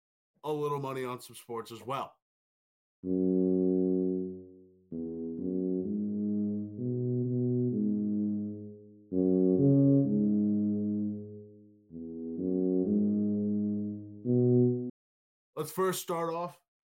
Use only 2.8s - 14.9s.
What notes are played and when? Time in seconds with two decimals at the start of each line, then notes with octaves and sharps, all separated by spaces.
3.05 F#2
4.91 E2
5.38 F#2
5.84 G#2
6.78 B2
7.25 B2
7.72 G#2
9.12 F#2
9.58 C#3
10.05 G#2
11.91 E2
12.38 F#2
12.85 G#2
14.25 B2